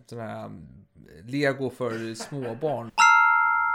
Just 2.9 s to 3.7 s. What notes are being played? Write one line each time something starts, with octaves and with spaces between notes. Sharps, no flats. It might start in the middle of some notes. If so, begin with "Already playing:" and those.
A5 A#5 E6 F6 C7